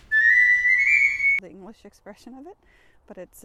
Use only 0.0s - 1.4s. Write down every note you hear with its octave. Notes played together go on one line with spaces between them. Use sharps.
A6
A#6
B6
C7
C#7
D7
C#7